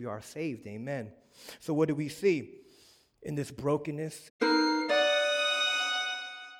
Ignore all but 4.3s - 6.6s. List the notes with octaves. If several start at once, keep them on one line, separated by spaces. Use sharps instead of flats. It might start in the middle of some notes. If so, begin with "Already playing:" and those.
D#4 A#4 B4 C7
D5 F#5 D#6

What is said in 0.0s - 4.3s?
are saved. Amen. So what do we see? In this brokenness,